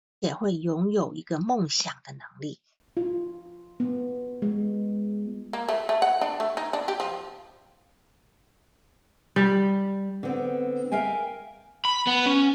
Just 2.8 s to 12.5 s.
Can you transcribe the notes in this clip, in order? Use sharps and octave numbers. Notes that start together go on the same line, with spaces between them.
F4
B3
G#3
A#3
A3
A3
F#5
D4
A3
D#4
D4
G4
F3
G3
D3 B3 C4
A#4 E5 F5 G5 G#5
B5
B3
C#4